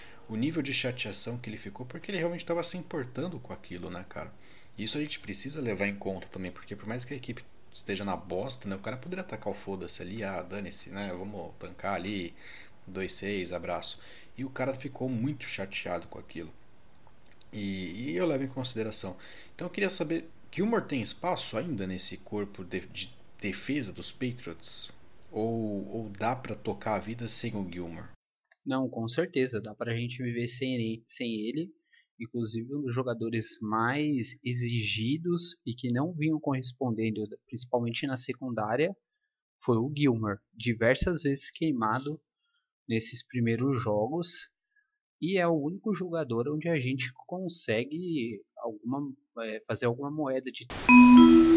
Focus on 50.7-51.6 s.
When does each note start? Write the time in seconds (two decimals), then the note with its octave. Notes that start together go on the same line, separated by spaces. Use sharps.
50.89 B3
51.17 E4